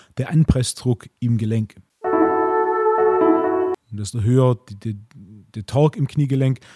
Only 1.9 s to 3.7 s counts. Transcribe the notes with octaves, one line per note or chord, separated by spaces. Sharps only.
F#4 A4
E4
F#4
F#4
E4
F#4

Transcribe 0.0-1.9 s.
der Anpressdruck im Gelenk.